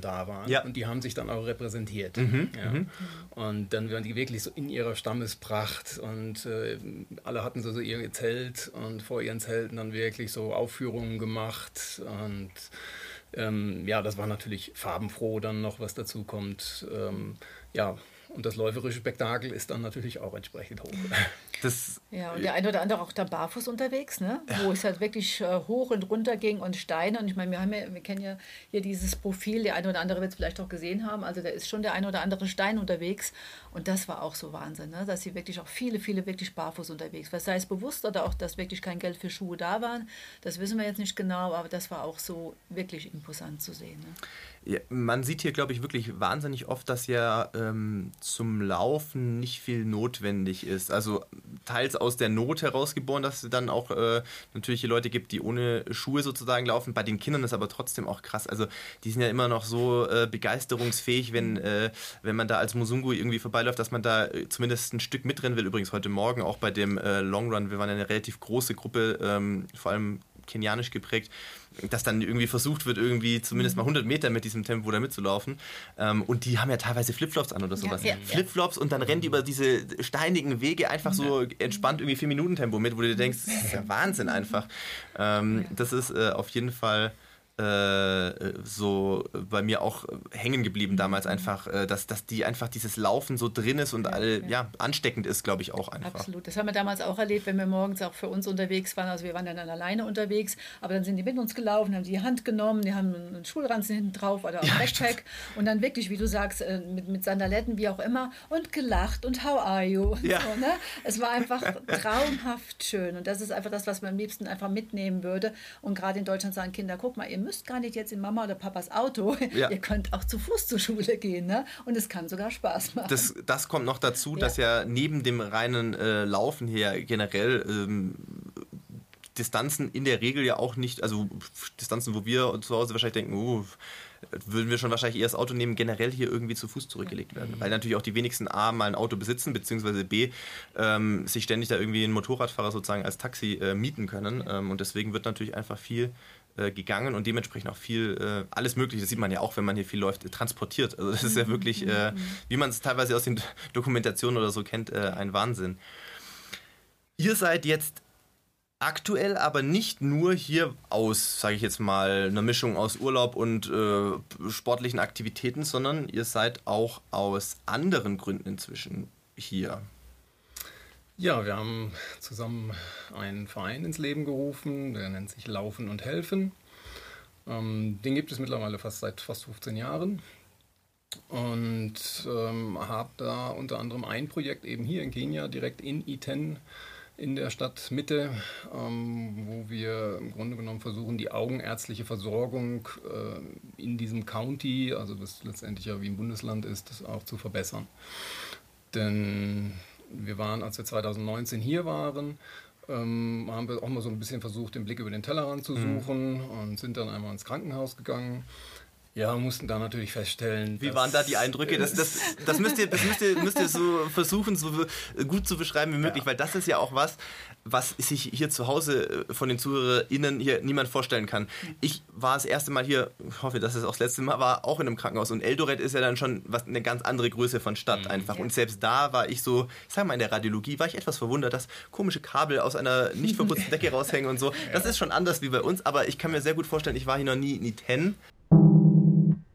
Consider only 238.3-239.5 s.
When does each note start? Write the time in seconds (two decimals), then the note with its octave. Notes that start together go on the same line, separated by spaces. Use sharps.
238.52 D#3 E3 G3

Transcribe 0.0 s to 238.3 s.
da waren. Ja. Und die haben sich dann auch repräsentiert. Mhm, ja. mhm. Und dann waren die wirklich so in ihrer Stammespracht und äh, alle hatten so, so ihr Zelt und vor ihren Zelten dann wirklich so Aufführungen gemacht. Und ähm, ja, das war natürlich farbenfroh dann noch, was dazu kommt. Ähm, ja, und das läuferische Spektakel ist dann natürlich auch entsprechend hoch. Das, ja, und der eine oder andere auch da barfuß unterwegs, ne? wo es halt wirklich äh, hoch und runter ging und Steine. Und ich meine, wir, haben ja, wir kennen ja hier dieses Profil, der eine oder andere wird es vielleicht auch gesehen haben. Also da ist schon der eine oder andere Stein unterwegs. Und das war auch so Wahnsinn, ne? dass sie wirklich auch viele, viele wirklich barfuß unterwegs waren. Sei es bewusst oder auch, dass wirklich kein Geld für Schuhe da waren. Das wissen wir jetzt nicht genau, aber das war auch so wirklich imposant zu sehen. Ne? Ja, man sieht hier, glaube ich, wirklich wahnsinnig oft, dass ja ähm, zum Laufen nicht viel notwendig ist. Also teils aus der Not herausgeboren, dass es dann auch äh, natürlich Leute gibt, die ohne Schuhe sozusagen laufen. Bei den Kindern ist aber trotzdem auch krass. Also die sind ja immer noch so äh, begeisterungsfähig, wenn, äh, wenn man da als Musungu irgendwie vorbeiläuft, dass man da äh, zumindest ein Stück mitrennen will. Übrigens heute Morgen auch bei dem äh, Long Run. Wir waren eine relativ große Gruppe, ähm, vor allem kenianisch geprägt, dass dann irgendwie versucht wird, irgendwie zumindest mal 100 Meter mit diesem Tempo da mitzulaufen. Ähm, und die haben ja teilweise Flipflops an oder sowas. Ja, ja, Flipflops und dann rennen die über diese steinigen Wege einfach so entspannt irgendwie 4 Minuten Tempo mit, wo du dir denkst, das ist ja Wahnsinn einfach. Ähm, das ist äh, auf jeden Fall äh, so bei mir auch hängen geblieben damals einfach, äh, dass, dass die einfach dieses Laufen so drin ist und ja, all, ja. ja ansteckend ist, glaube ich, auch einfach. Absolut. Das haben wir damals auch erlebt, wenn wir morgens auch für uns unterwegs waren. Also wir waren dann alleine unterwegs, aber dann sind die mit uns gelaufen, haben die Hand genommen, die haben einen Schulranzen hinten drauf oder auch ja, Backpack und dann wirklich, wie du sagst, äh, mit, mit Sandaletten, wie auch immer und gelacht und how are you? Ja. So, ne? Es war einfach traumhaft schön und das ist einfach das, was man am liebsten einfach mitnehmen würde und gerade in Deutschland sagen Kinder, guck mal, ihr müsst gar nicht jetzt in Mama oder Papas Auto. Ja. Ihr könnt auch zu Fuß zur Schule gehen. Ne? Und es kann sogar Spaß machen. Das, das kommt noch dazu, ja. dass ja neben dem reinen äh, Laufen her generell ähm, Distanzen in der Regel ja auch nicht, also Distanzen, wo wir zu Hause wahrscheinlich denken, uh, würden wir schon wahrscheinlich eher das Auto nehmen, generell hier irgendwie zu Fuß zurückgelegt werden. Weil natürlich auch die wenigsten A mal ein Auto besitzen, beziehungsweise B ähm, sich ständig da irgendwie einen Motorradfahrer sozusagen als Taxi äh, mieten können. Ähm, und deswegen wird natürlich einfach viel äh, gegangen und dementsprechend auch viel, äh, alles Mögliche, das sieht man ja auch, wenn man hier viel läuft, äh, transportiert. Also das ist ja mhm. wirklich, äh, wie man es teilweise aus den Dokumentationen oder so kennt, äh, ein Wahnsinn. Ihr seid jetzt aktuell aber nicht nur hier aus, sage ich jetzt mal, einer Mischung aus Urlaub und äh, sportlichen Aktivitäten, sondern ihr seid auch aus anderen Gründen inzwischen hier. Ja, wir haben zusammen einen Verein ins Leben gerufen, der nennt sich Laufen und Helfen. Ähm, den gibt es mittlerweile fast seit fast 15 Jahren und ähm, habe da unter anderem ein Projekt eben hier in Kenia, direkt in Iten in der Stadtmitte, ähm, wo wir im Grunde genommen versuchen, die augenärztliche Versorgung äh, in diesem County, also was letztendlich ja wie im Bundesland ist, auch zu verbessern. Denn wir waren, als wir 2019 hier waren, ähm, haben wir auch mal so ein bisschen versucht, den Blick über den Tellerrand zu mhm. suchen mhm. und sind dann einmal ins Krankenhaus gegangen ja, mussten da natürlich feststellen. Wie waren da die Eindrücke? Das, das, das, müsst, ihr, das müsst, ihr, müsst ihr so versuchen, so gut zu beschreiben wie möglich, ja. weil das ist ja auch was, was sich hier zu Hause äh, von den ZuhörerInnen hier niemand vorstellen kann. Ich war das erste Mal hier, ich hoffe, dass es auch das letzte Mal war, auch in einem Krankenhaus. Und Eldoret ist ja dann schon was, eine ganz andere Größe von Stadt mhm. einfach. Ja. Und selbst da war ich so, ich sag mal, in der Radiologie war ich etwas verwundert, dass komische Kabel aus einer nicht verputzten Decke raushängen und so. Das ist schon anders wie bei uns, aber ich kann mir sehr gut vorstellen, ich war hier noch nie in Iten,